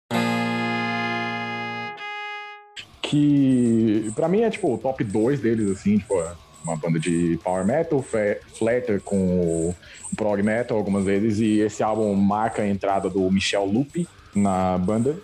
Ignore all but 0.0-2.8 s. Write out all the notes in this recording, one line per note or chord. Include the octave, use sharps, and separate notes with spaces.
A#2 F3 F4 G#4
G#4